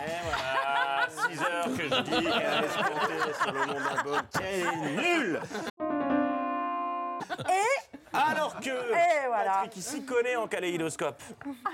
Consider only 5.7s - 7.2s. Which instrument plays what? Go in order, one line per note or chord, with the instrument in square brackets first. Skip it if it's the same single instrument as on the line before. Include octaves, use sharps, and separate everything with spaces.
[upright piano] D#4 [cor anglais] F4
[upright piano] D4
C#4
C4 D4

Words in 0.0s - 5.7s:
Et voilà, 6 heures que je dis qu'elle allait se planter sur le nom de l'album. Quel nul